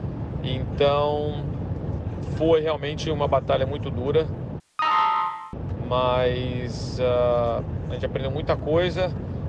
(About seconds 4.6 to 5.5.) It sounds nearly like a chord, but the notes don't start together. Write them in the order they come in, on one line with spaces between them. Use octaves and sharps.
D#6 A#5 E6 A5 C6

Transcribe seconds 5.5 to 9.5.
mas uh, a gente aprendeu muita coisa.